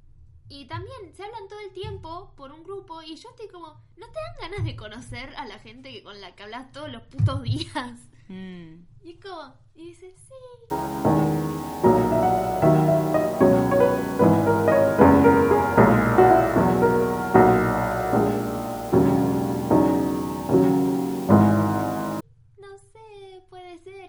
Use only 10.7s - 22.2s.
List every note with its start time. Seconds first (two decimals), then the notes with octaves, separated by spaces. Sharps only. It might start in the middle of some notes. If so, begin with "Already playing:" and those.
Already playing: C#2 C#3 E3 A#5
11.05 E2 D#3 G#3
11.83 B1 A#2 F#3 A#5
12.12 E5
12.23 F#5
12.62 D#2 D#3 F#3 E5
12.88 E5
13.14 D#5
13.41 C#2 B2 F#3 C#5
13.71 C#5
13.80 B4
14.19 G#1 G#2 E3 B4
14.47 A#4
14.68 D#5
14.72 C#5
14.98 F#1 E2 C#3 G#3 B4
15.24 A#4
15.51 G#4
15.77 B1 A#2 G#3
16.18 F#4
16.30 E4
16.56 E2 B2 F#3 F#4
16.82 A#4
17.34 B1 A#2 F#3 F#4
18.13 A#1 A#2 G#3
18.92 E1 D#2 C#3 F#3
19.70 E2 C#3 F#3 D#4
20.49 D#2 C#3 F#3
21.29 G#1 G#2 E3 G#3